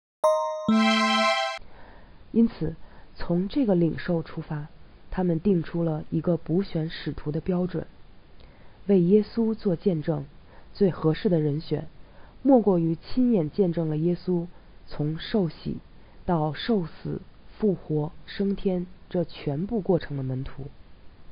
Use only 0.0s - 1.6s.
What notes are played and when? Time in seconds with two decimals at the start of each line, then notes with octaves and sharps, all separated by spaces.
0.24 D#5 A#5 C6
0.68 A3 E5 G5 C6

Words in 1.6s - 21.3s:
因此，从这个领受出发，他们定出了一个补选使徒的标准：为耶稣做见证，最合适的人选，莫过于亲眼见证了耶稣从受洗到受死、复活、升天这全部过程的门徒。